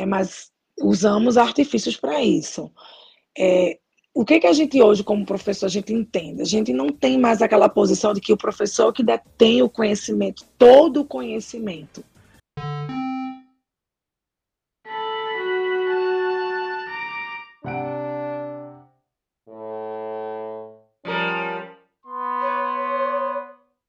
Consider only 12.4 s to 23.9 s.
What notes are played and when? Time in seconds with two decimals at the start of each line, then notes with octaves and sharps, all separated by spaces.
12.57 D3
12.89 C4
14.88 A4 B5
15.38 F#4
15.89 A5 F#6
16.89 A#5 D6
17.64 C3 D4 F#5 D7
19.49 A2
21.05 F3 G3 C#4 A#4
22.06 B3 C6
22.41 C#5